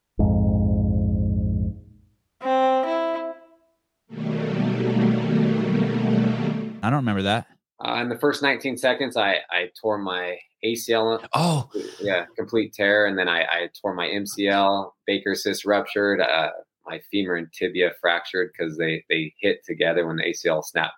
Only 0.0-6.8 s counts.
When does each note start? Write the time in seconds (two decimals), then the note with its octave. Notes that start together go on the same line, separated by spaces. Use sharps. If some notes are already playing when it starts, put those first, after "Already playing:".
0.19 A#1 F2 G#2
2.43 C4
2.86 E4
4.07 B2 D#3 F#3 G3 A3 A#3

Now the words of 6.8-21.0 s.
I don't remember that. Uh, in the first 19 seconds, I, I tore my ACL. Oh, yeah, complete tear. And then I, I tore my MCL, Baker cyst ruptured, uh, my femur and tibia fractured because they, they hit together when the ACL snapped.